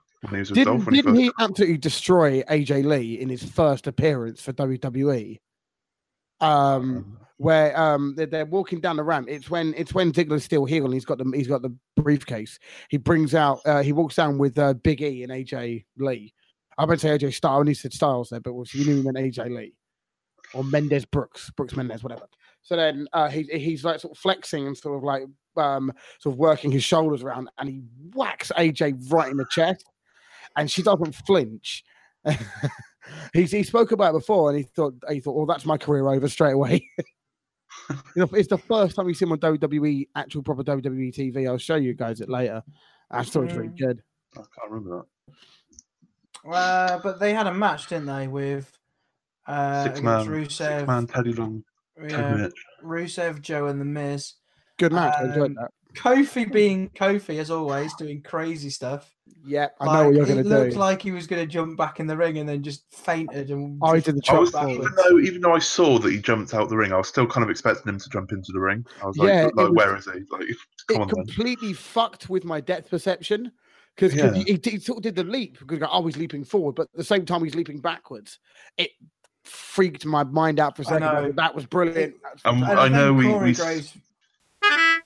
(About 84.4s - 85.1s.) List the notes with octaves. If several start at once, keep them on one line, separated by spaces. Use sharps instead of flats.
G#4
D4
E4